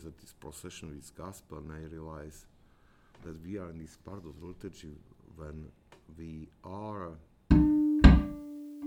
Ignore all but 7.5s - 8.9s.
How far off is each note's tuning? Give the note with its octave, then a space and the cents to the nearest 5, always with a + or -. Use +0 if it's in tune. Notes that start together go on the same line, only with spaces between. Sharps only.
D4 +45
D4 +0